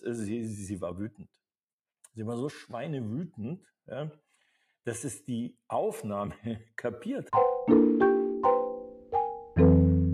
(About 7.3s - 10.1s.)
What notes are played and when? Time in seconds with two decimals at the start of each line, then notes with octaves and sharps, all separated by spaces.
7.33 B4 C5 F#5 G5 A#5 C6
7.68 A#3 D4 E4 F4 A4 A#4
8.00 F4 G4 G5 C#6 G6
8.43 B4 C5 G5 A#5 C6
9.12 A#4 G5 G#5
9.56 F2 E3 F#3 C4 A4 B4